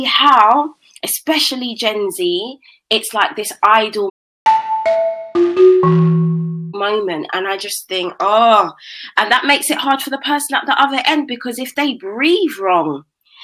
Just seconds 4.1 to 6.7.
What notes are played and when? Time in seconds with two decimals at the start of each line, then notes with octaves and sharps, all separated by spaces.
4.46 A5
4.86 E5
5.35 F4
5.57 F#4
5.83 E3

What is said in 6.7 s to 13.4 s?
moment. And I just think, oh, and that makes it hard for the person at the other end because if they breathe wrong,